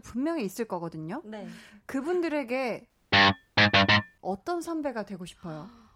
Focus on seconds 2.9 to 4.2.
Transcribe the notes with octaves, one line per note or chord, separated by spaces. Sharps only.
G2
G#2
G2
G#2